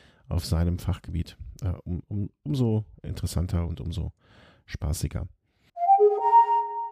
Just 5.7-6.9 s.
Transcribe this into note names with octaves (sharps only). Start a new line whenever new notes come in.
F5
G5
G#4
G#4
A#5